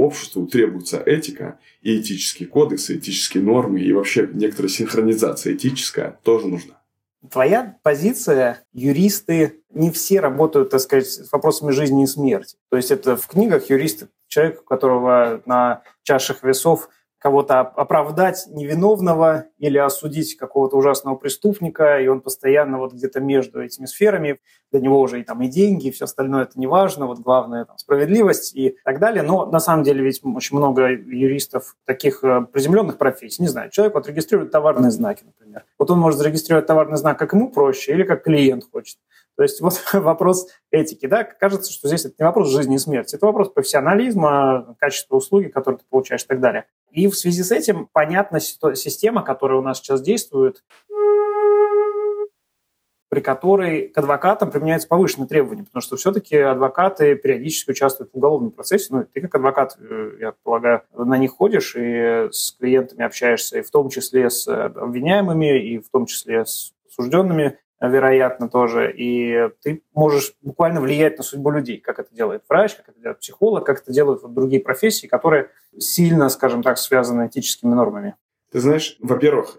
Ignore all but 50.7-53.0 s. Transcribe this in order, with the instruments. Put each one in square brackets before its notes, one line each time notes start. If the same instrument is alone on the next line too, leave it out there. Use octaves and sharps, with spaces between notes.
[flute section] G#4